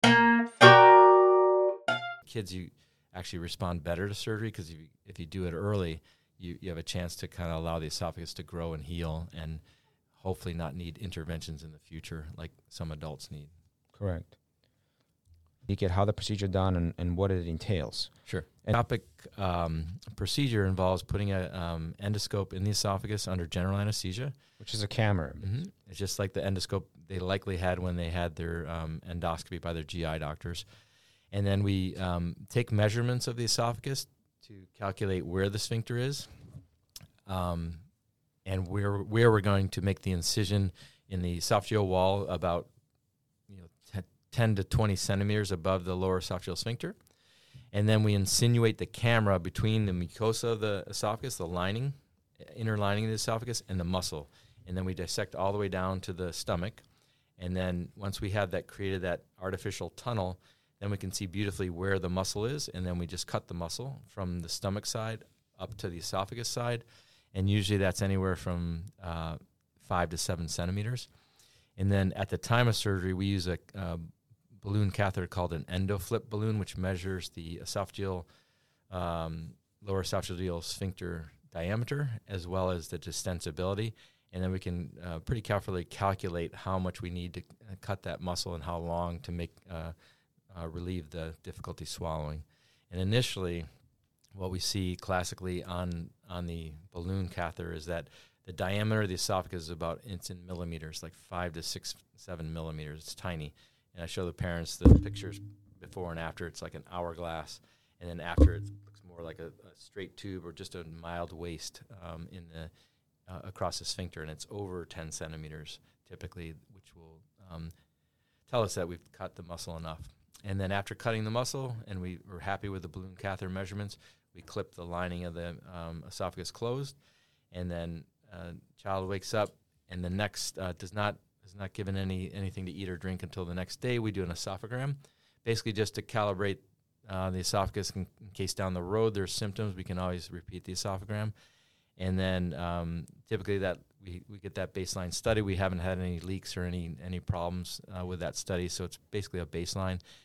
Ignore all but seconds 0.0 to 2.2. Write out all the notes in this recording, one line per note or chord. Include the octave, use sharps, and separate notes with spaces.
A#3
F#4 A#4 D5 G5
F5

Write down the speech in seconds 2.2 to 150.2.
kids, you actually respond better to surgery because if you, if you do it early, you, you have a chance to kind of allow the esophagus to grow and heal and hopefully not need interventions in the future like some adults need. Correct You get how the procedure done and, and what it entails. Sure. And topic um, procedure involves putting an um, endoscope in the esophagus under general anesthesia, which is a camera. Mm-hmm. It's just like the endoscope they likely had when they had their um, endoscopy by their GI doctors. And then we um, take measurements of the esophagus to calculate where the sphincter is, um, and where where we're going to make the incision in the esophageal wall about you know 10 to 20 centimeters above the lower esophageal sphincter. And then we insinuate the camera between the mucosa of the esophagus, the lining, inner lining of the esophagus, and the muscle. And then we dissect all the way down to the stomach. And then once we have that created that artificial tunnel, then we can see beautifully where the muscle is. And then we just cut the muscle from the stomach side up to the esophagus side. And usually that's anywhere from uh, five to seven centimeters. And then at the time of surgery, we use a, balloon catheter called an endoflip balloon, which measures the esophageal, um, lower esophageal sphincter diameter as well as the distensibility. And then we can uh, pretty carefully calculate how much we need to uh, cut that muscle and how long to make uh, uh, relieve the difficulty swallowing. And initially, what we see classically on on the balloon catheter is that the diameter of the esophagus is about it's in millimeters, like five to six, seven millimeters. It's tiny and I show the parents the pictures before and after. It's like an hourglass, and then after it looks more like a, a straight tube or just a mild waist um, in the uh, across the sphincter, and it's over 10 centimeters typically, which will um, tell us that we've cut the muscle enough. And then after cutting the muscle, and we were happy with the balloon catheter measurements, we clip the lining of the um, esophagus closed, and then uh, child wakes up, and the next uh, does not is not given any anything to eat or drink until the next day. We do an esophagram, basically just to calibrate uh, the esophagus in, in, case down the road there's symptoms. We can always repeat the esophagram, and then um, typically that we, we get that baseline study. We haven't had any leaks or any any problems uh, with that study, so it's basically a baseline.